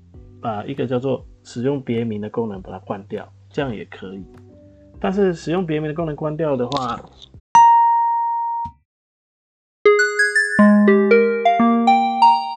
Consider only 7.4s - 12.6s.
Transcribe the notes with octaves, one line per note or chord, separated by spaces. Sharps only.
A#5
G#4
F#6
G#6
A6
G#3
G4
A#4
F5
A#3
G5
A#5